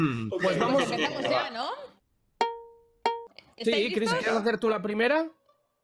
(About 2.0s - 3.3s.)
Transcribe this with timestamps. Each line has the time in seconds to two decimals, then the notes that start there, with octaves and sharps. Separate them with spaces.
2.41 A#4
3.06 A#4